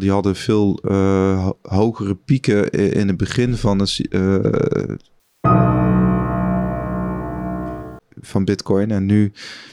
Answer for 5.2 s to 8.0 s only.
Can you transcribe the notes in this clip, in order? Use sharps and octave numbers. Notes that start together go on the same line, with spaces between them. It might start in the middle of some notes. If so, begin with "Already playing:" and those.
D1 B1 A4 D#6